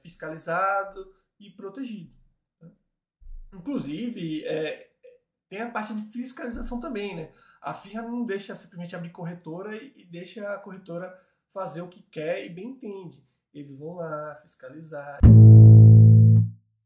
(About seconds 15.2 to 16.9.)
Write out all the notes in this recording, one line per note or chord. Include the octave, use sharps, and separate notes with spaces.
A2 E3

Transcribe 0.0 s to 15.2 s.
fiscalizado e protegido. Né? Inclusive, é, tem a parte de fiscalização também, né? A FIRA não deixa simplesmente abrir corretora e, deixa a corretora fazer o que quer e bem entende eles vão lá fiscalizar,